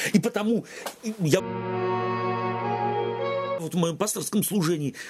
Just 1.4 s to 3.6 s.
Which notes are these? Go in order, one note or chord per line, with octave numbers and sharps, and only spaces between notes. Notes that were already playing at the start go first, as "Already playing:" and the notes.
Already playing: A#2 F#3 A#3
F#4
G#4
A#4
C#5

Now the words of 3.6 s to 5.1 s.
вот в моем пасторском служении,